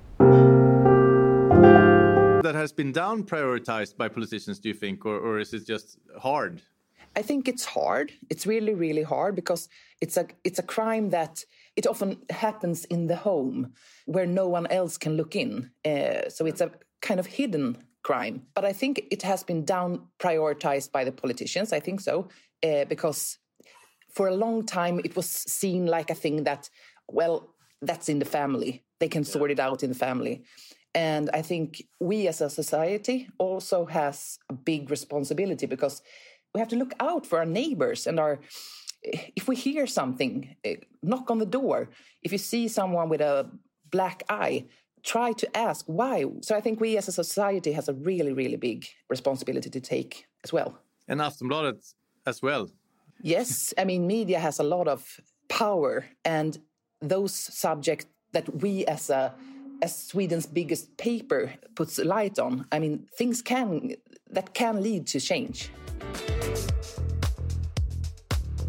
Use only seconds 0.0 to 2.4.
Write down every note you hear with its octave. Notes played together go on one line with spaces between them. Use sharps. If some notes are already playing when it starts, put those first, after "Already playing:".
C3 G3 A#3
G4
G#2 F3 G#3 F4
G4
F4
G4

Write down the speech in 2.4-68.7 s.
that has been down prioritized by politicians? Do you think, or or is it just hard? I think it's hard. It's really really hard because it's a it's a crime that it often happens in the home where no one else can look in. Uh, so it's a kind of hidden crime. But I think it has been down prioritized by the politicians. I think so, uh, because for a long time it was seen like a thing that, well, that's in the family. They can sort it out in the family. And I think we as a society also has a big responsibility because we have to look out for our neighbors and our if we hear something, eh, knock on the door. If you see someone with a black eye, try to ask why. So I think we as a society has a really, really big responsibility to take as well. And Aftonbladet as well. Yes, I mean media has a lot of power, and those subjects that we as a as Sweden's biggest paper puts light on. I mean, things can that can lead to change.